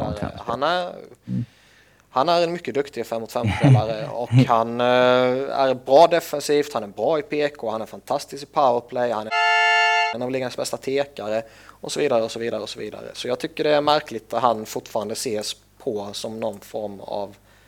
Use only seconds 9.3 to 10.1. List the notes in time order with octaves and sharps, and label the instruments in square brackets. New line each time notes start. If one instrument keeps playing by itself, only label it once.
[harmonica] A4 F5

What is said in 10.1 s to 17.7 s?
en av ligans bästa tekare och så vidare och så vidare och så vidare. Så jag tycker det är märkligt att han fortfarande ses på som någon form av